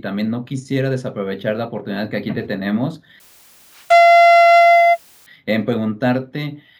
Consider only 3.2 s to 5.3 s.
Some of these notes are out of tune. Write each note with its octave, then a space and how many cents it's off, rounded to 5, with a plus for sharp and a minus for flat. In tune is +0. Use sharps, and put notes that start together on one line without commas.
F5 -30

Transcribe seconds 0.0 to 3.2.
también no quisiera desaprovechar la oportunidad que aquí te tenemos